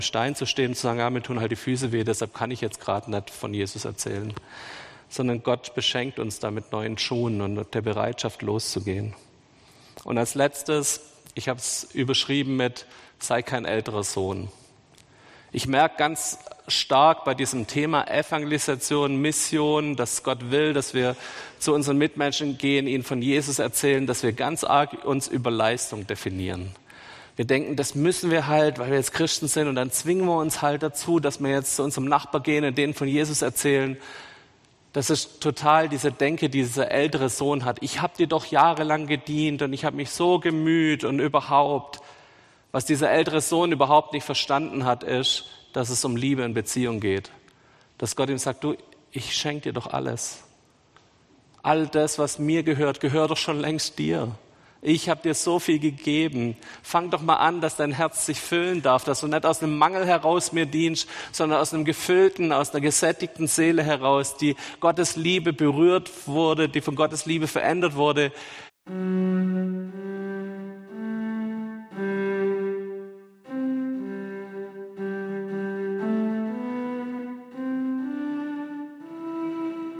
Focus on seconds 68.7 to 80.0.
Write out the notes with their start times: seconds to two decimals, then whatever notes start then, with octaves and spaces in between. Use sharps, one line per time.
68.89 F#3
69.91 G3
70.92 A3
71.94 G3
73.46 C4
73.98 G3
74.98 G3
75.50 G3
76.00 A3
76.50 B3
77.53 C4
78.03 D4
79.05 E4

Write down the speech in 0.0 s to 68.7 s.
Stein zu stehen und zu sagen, ja, mir tun halt die Füße weh, deshalb kann ich jetzt gerade nicht von Jesus erzählen. Sondern Gott beschenkt uns da mit neuen Schuhen und der Bereitschaft loszugehen. Und als letztes, ich habe es überschrieben mit, sei kein älterer Sohn. Ich merke ganz stark bei diesem Thema Evangelisation, Mission, dass Gott will, dass wir zu unseren Mitmenschen gehen, ihnen von Jesus erzählen, dass wir ganz arg uns über Leistung definieren. Wir denken, das müssen wir halt, weil wir jetzt Christen sind und dann zwingen wir uns halt dazu, dass wir jetzt zu unserem Nachbar gehen und denen von Jesus erzählen. Das ist total diese Denke, die dieser ältere Sohn hat. Ich habe dir doch jahrelang gedient und ich habe mich so gemüht und überhaupt. Was dieser ältere Sohn überhaupt nicht verstanden hat, ist, dass es um Liebe in Beziehung geht. Dass Gott ihm sagt, du, ich schenke dir doch alles. All das, was mir gehört, gehört doch schon längst dir. Ich habe dir so viel gegeben. Fang doch mal an, dass dein Herz sich füllen darf, dass du nicht aus einem Mangel heraus mir dienst, sondern aus einem gefüllten, aus einer gesättigten Seele heraus, die Gottes Liebe berührt wurde, die von Gottes Liebe verändert wurde,